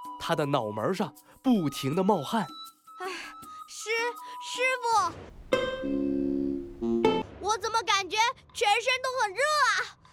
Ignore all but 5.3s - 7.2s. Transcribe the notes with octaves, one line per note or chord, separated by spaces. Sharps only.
C5
C#2
A#2
F2 A4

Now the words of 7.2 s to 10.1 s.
我怎么感觉全身都很热啊？